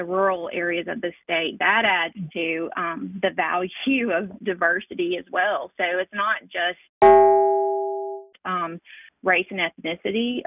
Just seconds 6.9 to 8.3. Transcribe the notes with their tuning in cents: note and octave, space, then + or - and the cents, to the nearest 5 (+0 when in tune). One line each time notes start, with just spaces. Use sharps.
G4 +0 E5 +0 G#5 -20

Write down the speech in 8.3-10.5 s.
um, race and ethnicity